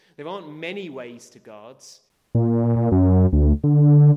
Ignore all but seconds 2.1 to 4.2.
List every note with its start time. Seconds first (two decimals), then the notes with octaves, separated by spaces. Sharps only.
2.35 A#2
2.76 A#2
2.92 F#2
3.33 D2
3.64 D3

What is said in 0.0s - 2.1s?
there aren't many ways to God.